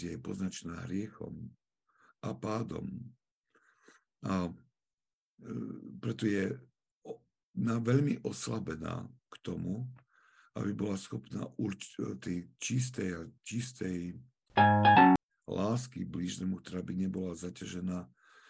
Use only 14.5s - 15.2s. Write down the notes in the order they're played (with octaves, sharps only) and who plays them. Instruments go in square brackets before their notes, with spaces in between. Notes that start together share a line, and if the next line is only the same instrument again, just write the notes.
[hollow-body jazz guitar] G#2 G#5
G#5
F#3 C#4 A5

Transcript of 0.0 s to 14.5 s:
je poznačená hriechom a pádom. A preto je na veľmi oslabená k tomu, aby bola schopná urč- tej čistej a čistej